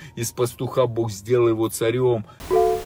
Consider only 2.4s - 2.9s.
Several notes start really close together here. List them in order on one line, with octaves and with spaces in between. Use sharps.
F#4 A4 F5